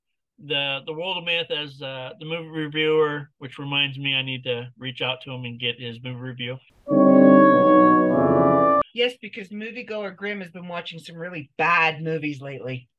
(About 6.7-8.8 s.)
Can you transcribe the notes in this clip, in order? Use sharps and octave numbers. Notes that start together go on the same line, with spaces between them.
D3 G3 C4 D#4 C#5
B2 F#3 B3 D#4
F2 C#3 E3 D5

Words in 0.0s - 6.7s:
the the World of Myth as uh, the movie reviewer, which reminds me I need to reach out to him and get his movie review.